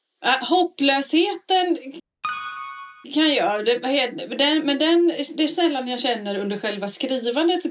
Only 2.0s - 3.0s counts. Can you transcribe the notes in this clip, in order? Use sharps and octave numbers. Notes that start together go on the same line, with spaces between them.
C#6 D#6 F#6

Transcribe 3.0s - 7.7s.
kan jag, det, men den, det är sällan jag känner under själva skrivandets